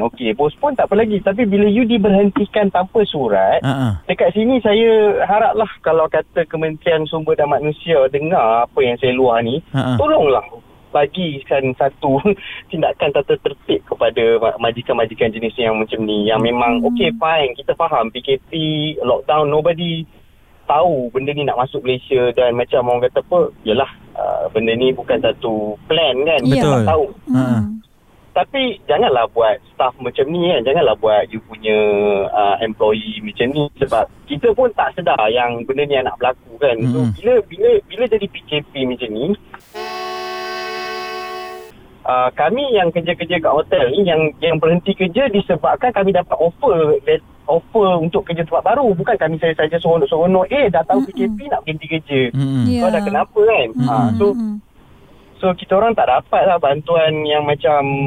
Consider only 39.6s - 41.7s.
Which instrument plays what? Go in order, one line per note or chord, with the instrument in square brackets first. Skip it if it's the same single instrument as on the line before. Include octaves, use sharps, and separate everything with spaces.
[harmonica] A3 F#4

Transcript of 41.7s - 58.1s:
uh, kami yang kerja-kerja kat hotel ni yang yang berhenti kerja disebabkan kami dapat offer let, offer untuk kerja tempat baru bukan kami saya saja seronok-seronok eh dah tahu Mm-mm. PKP nak berhenti kerja. Ya. Kau dah kenapa kan? Ha, so. So kita orang tak dapat lah bantuan yang macam